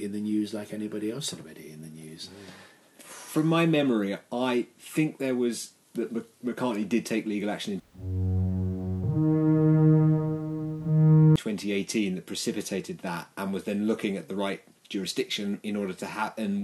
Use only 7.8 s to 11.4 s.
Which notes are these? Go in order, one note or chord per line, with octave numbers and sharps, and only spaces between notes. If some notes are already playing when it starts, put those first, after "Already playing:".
F#2
D#3
D#3